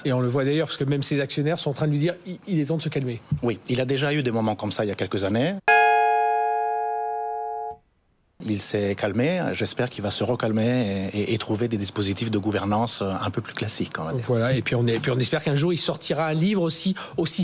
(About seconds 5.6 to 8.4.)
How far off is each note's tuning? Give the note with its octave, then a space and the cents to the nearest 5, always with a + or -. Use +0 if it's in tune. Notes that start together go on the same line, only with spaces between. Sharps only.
A4 +0 F5 +30 G#5 +0